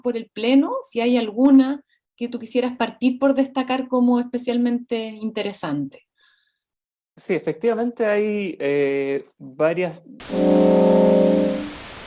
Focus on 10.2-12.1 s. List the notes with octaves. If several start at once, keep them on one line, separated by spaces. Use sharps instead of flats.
F#3 G#3 C4 D4